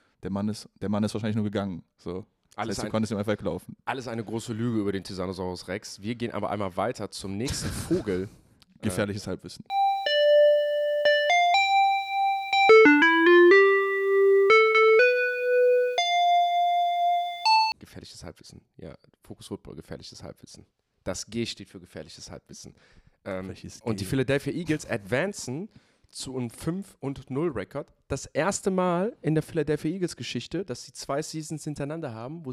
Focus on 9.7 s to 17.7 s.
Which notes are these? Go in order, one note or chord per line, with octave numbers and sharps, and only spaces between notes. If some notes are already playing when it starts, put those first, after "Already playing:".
Already playing: G5
D5
D5
F5
G5
G5
A4
D4
E4
F4
G4
A4
A4
B4
F5
A5